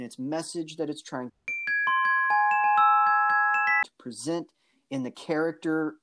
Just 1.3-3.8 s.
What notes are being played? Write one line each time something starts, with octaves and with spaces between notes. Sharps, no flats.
D7
G#6
C6
G#6
G#5
E7
G#5
E6
G#6
G#6
E7
B6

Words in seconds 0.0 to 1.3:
its message that it's trying